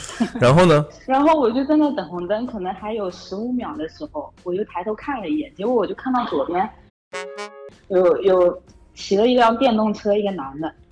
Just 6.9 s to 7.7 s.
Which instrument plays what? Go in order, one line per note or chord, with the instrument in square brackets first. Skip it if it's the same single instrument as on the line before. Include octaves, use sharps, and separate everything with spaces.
[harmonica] F#3 [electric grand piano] G#4 C#5
[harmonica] G#3